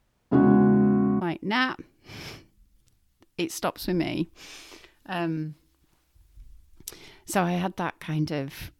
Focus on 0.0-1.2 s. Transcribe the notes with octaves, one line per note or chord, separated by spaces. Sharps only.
E2 C#3 G#3 C#4 F#4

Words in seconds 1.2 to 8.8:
like, nah, it stops with me. Um, so I had that kind of